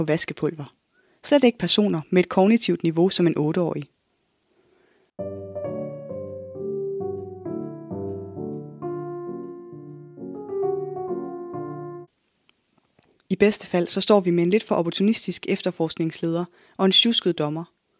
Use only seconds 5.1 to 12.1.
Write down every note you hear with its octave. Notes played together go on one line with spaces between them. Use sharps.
G2 D5
D5
D3 F#3 A3 C#5
G2 C5
D3 F#3 A3 G4
G2 F#4
D3 F#3 A3 E4
G2
D3 F#3 A3
D3 F4
F#3 A#3 C#4
D3
F#3 A#3 C#4
G#4
G4
D3 F#4
F#4
F#3 A#3 C#4 F4
D3 F4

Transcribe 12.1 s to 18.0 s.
I bedste fald så står vi med en lidt for opportunistisk efterforskningsleder og en tjusket dommer.